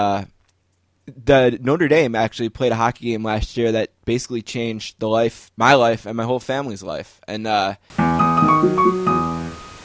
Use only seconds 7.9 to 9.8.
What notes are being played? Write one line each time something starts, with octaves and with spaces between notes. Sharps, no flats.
E2
E2 D#6
D#3 D#6
C#6
F#3
C#6
F#3
E2 D#6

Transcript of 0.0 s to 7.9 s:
uh, the Notre Dame actually played a hockey game last year that basically changed the life, my life, and my whole family's life. And uh,